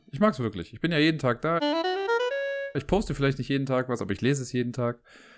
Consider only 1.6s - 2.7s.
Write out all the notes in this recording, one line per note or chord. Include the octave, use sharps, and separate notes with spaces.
D4
E4
F#4
G4
A#4
B4
C#5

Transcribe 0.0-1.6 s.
Ich mag es wirklich. Ich bin ja jeden Tag da.